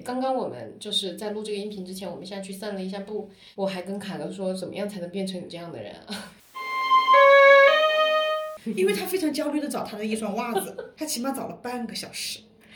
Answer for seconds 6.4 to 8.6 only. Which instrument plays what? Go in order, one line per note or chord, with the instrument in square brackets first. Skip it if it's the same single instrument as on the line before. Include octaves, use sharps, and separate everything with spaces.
[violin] C6
C#5
D#5